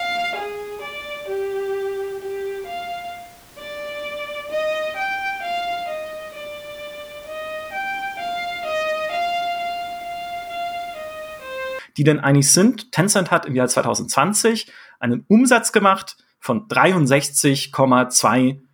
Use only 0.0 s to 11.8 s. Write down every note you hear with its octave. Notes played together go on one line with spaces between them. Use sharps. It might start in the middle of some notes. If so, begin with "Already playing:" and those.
Already playing: F5
G#4
D5
G4
G4
F5
D5
D#5
G5
F5
D#5
D5
D#5
G5
F5
D#5
F5
F5
F5
F5
D#5
C5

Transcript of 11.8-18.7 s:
die denn eigentlich sind. Tencent hat im Jahr 2020 einen Umsatz gemacht von 63,2